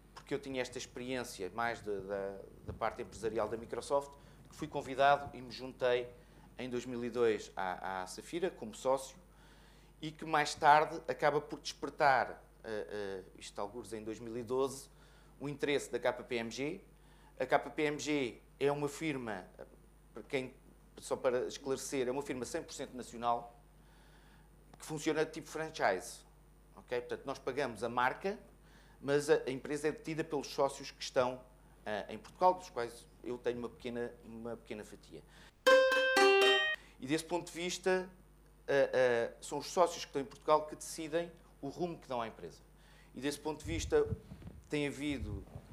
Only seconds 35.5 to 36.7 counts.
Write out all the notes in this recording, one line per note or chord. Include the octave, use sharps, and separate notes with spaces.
C5
C5
G4
D#5